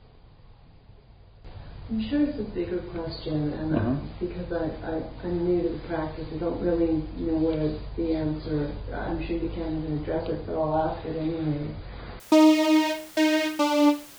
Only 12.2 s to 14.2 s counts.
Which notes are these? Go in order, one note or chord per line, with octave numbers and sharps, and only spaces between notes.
D#4
D#4
D4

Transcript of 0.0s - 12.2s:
I'm sure it's a bigger question, and uh-huh. because I, I, I'm new to the practice, I don't really know where the answer. I'm sure you can't even address it, but I'll ask it anyway.